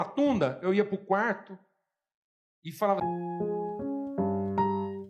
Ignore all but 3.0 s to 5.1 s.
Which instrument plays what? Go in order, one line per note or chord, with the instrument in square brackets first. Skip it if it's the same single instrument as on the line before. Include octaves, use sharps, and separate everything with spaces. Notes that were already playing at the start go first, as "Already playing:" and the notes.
[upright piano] F3 G#5
G#3
C#4
G2
G3 A#5